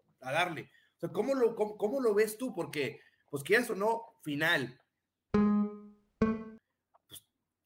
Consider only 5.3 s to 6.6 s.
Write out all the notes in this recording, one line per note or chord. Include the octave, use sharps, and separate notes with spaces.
G#3
A3